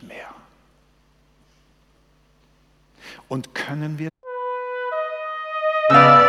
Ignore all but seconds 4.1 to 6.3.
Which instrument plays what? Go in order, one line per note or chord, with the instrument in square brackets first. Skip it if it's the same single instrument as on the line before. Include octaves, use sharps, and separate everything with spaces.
[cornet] B4
D#5
[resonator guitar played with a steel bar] C#3 F5 [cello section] B3 D5 [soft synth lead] E6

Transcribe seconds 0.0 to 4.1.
mehr. Und können wir